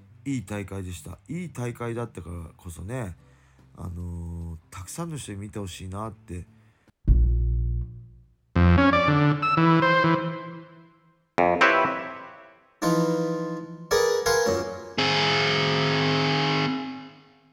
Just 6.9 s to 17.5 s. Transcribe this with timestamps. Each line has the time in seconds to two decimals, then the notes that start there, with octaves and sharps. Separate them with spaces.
7.08 A#1
8.56 F2
8.78 C#4
8.93 D5
9.08 D3
9.42 E6
9.57 E3
9.82 C5
10.04 E3
11.38 F2
11.61 C4 E4 G4 B4 C#5 E5
12.82 E3 F3 D#4 F4 B4
13.91 G#4 A#4 B4 D5 F#5
14.26 A#4 B4 F5 F#5 G#5 C6
14.46 F#2 A#2 C#4
14.98 C4 G#4